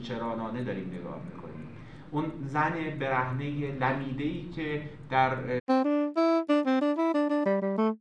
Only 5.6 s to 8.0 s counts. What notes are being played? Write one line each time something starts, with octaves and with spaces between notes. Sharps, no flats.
C4
D4
E4
D4
C4
D4
E4
D4
D4
G3
G3
A3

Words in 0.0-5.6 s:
چرانانه داریم نگاه می‌کنیم. اون زن برهنه لمیده ای که در